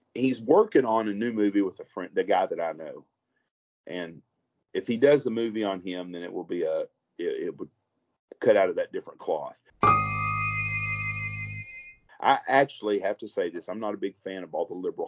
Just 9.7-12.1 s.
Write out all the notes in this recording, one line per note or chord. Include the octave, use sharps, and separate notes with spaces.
G#1 D6 D#6 C7 D#7